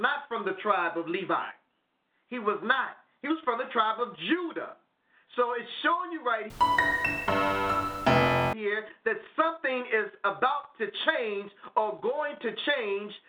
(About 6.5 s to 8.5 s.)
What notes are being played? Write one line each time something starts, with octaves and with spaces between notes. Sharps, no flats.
B5
A#6
E7
G2
E6
F1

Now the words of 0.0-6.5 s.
not from the tribe of Levi. He was not. He was from the tribe of Judah. So it's showing you right